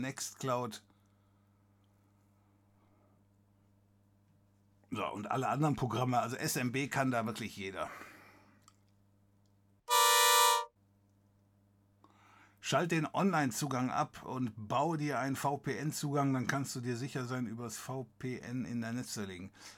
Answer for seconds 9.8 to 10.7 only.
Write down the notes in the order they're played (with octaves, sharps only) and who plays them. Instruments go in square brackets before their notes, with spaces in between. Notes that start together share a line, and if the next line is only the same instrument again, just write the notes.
[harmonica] A#4 B4 D5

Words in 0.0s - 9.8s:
Nextcloud. So, und alle anderen Programme, also SMB kann da wirklich jeder.